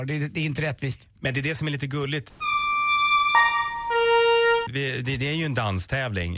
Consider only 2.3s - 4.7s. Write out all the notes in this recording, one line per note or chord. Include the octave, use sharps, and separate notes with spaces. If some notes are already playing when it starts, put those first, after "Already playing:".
D6
A#5
A#4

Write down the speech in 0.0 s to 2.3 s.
Det, är- det är inte rättvist. Men det är det som är lite gulligt.